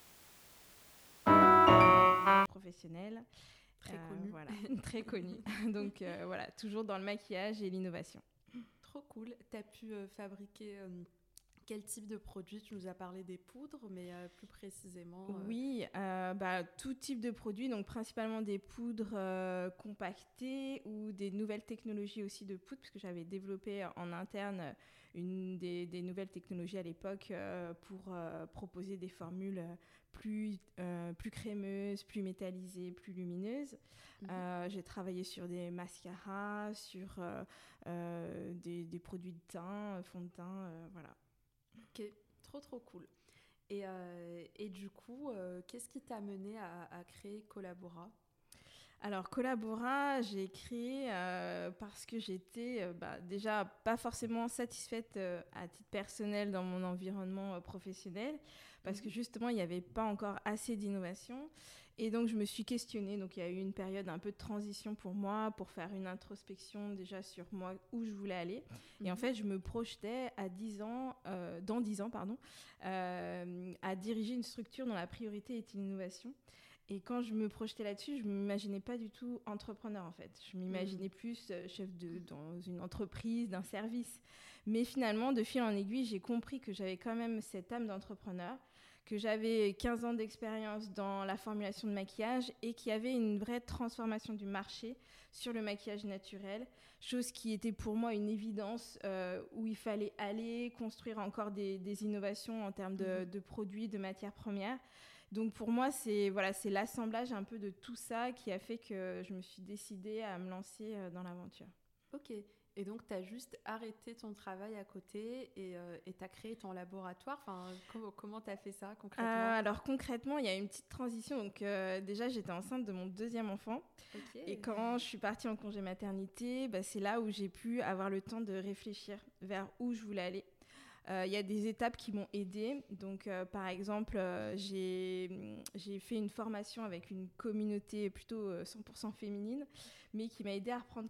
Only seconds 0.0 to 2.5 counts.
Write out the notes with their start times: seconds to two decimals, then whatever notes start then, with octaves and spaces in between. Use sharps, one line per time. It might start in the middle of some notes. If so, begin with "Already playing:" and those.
1.27 G2 D#4 E4
1.42 F#4
1.67 A#1 F#3 E4 F7
1.81 D7
2.26 G3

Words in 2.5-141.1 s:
professionnel. Très euh, connue. Voilà, très connue. donc euh, voilà, toujours dans le maquillage et l'innovation. Trop cool. Tu as pu fabriquer quel type de produit? Tu nous as parlé des poudres, mais euh, plus précisément euh, Oui, euh, bah, tout type de produits, donc principalement des poudres compactées ou des nouvelles technologies aussi de poudre, puisque j'avais développé en interne une des, nouvelles technologies à l'époque pour proposer des formules plus, plus crémeuses, plus métallisées, plus lumineuses. Mhm. J'ai travaillé sur des mascaras, sur des, des, produits de teint, fond de teint, voilà. Ok, trop trop cool. Et, euh, et du coup, euh, qu'est-ce qui t'a mené à, à créer Collabora? Alors Collabora, j'ai créé euh, parce que j'étais euh, bah, déjà pas forcément satisfaite euh, à titre personnel dans mon environnement professionnel, parce que mhm. justement il n'y avait pas encore assez d'innovation. Et donc je me suis questionnée, donc il y a eu une période un peu de transition pour moi, pour faire une introspection déjà sur moi, où je voulais aller. Et en mhm. fait je me projetais à 10 ans, dans 10 ans, pardon, à diriger une structure dont la priorité était l'innovation. Et quand je me projetais là-dessus, je ne m'imaginais pas du tout entrepreneur en fait. Je m'imaginais mm. plus euh, chef de dans une entreprise, d'un service. Mais finalement, de fil en aiguille, j'ai compris que j'avais quand même cette âme d'entrepreneur, que j'avais 15 ans d'expérience dans la formulation de maquillage et qu'il y avait une vraie transformation du marché sur le maquillage naturel, chose qui était pour moi une évidence euh, où il fallait aller construire encore des, innovations en termes de, mm-hmm. de produits, de matières premières. Donc pour moi, c'est voilà, c'est l'assemblage un peu de tout ça qui a fait que je me suis décidée à me lancer euh, dans l'aventure. Ok. Et donc, tu as juste arrêté ton travail à côté et euh, tu as créé ton laboratoire? Enfin, comment tu as fait ça concrètement? Euh, Alors, concrètement, il y a une petite transition. Donc, déjà, j'étais enceinte de mon deuxième enfant. Et quand je suis partie en congé maternité, bah, c'est là où j'ai pu avoir le temps de réfléchir vers où je voulais aller. Euh, il y a des étapes qui m'ont aidée. Donc, euh, par exemple, euh, j'ai fait une formation avec une communauté plutôt 100% féminine, mais qui m'a aidée à reprendre